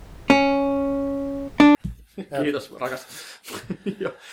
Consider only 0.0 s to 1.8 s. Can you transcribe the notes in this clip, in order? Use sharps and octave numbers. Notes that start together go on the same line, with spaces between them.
C#4
D4